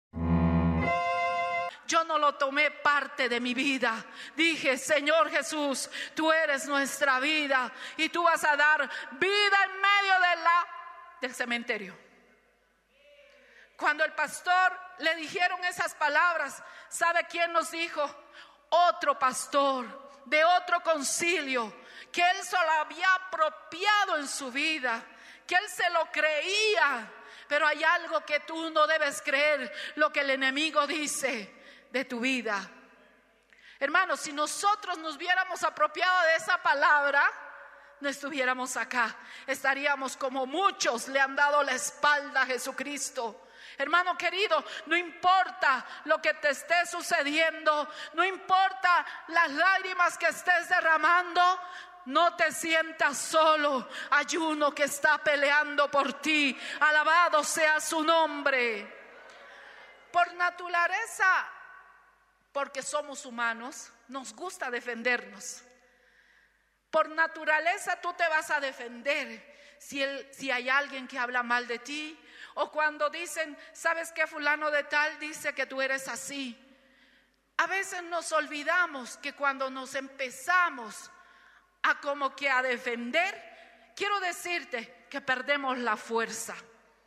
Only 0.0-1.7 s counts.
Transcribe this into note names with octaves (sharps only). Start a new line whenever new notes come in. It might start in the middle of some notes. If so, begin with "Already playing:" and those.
E2 F3
C5 F5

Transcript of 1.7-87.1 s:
yo no lo tomé parte de mi vida. Dije, Señor Jesús, tú eres nuestra vida y tú vas a dar vida en medio de la del cementerio. Cuando el pastor le dijeron esas palabras, ¿sabe quién nos dijo? Otro pastor de otro concilio que él solo había apropiado en su vida, que él se lo creía pero hay algo que tú no debes creer, lo que el enemigo dice de tu vida. Hermanos, si nosotros nos hubiéramos apropiado de esa palabra, no estuviéramos acá. Estaríamos como muchos le han dado la espalda a Jesucristo. Hermano querido, no importa lo que te esté sucediendo, no importa las lágrimas que estés derramando, no te sientas solo. Hay uno que está peleando por ti. Alabado sea su nombre. Por naturaleza, porque somos humanos, nos gusta defendernos. Por naturaleza tú te vas a defender si, hay alguien que habla mal de ti o cuando dicen, ¿sabes qué fulano de tal dice que tú eres así? A veces nos olvidamos que cuando nos empezamos a como que a defender, quiero decirte que perdemos la fuerza.